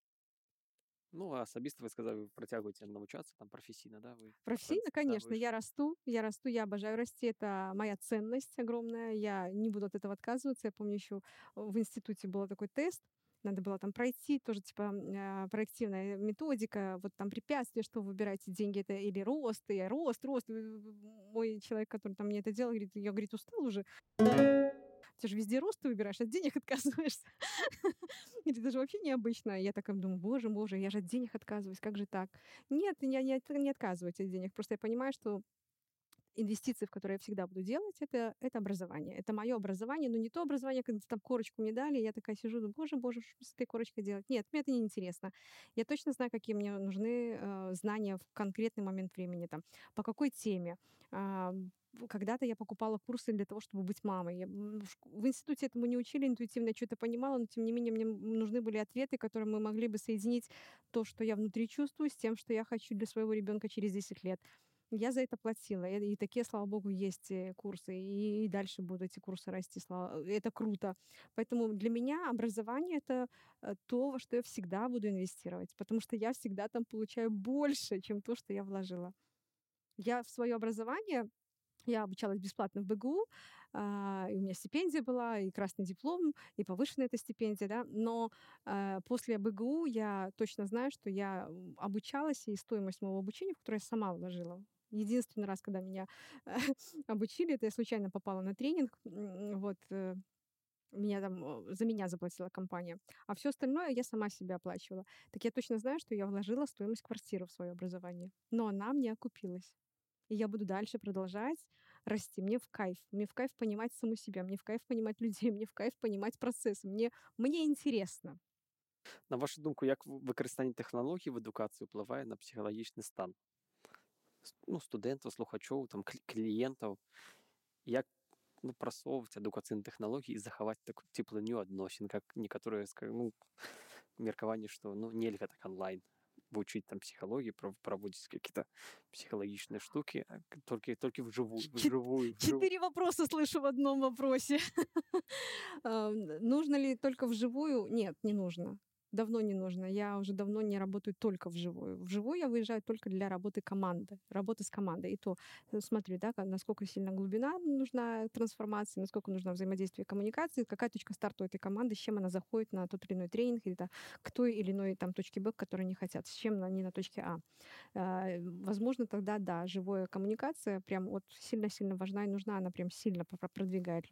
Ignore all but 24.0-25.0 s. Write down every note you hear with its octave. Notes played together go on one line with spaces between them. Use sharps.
A3
B3
C#3
C#4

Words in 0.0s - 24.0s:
Ну, а особисто вы сказали, вы протягиваете навчаться там профессийно, да? Вы профессийно, конечно. Да, я расту, я расту, я обожаю расти. Это моя ценность огромная. Я не буду от этого отказываться. Я помню, еще в институте был такой тест, надо было там пройти, тоже типа э, проективная методика, вот там препятствия, что выбираете деньги, это или рост, и рост, рост. Мой человек, который там мне это делал, говорит, я, говорит, устал уже,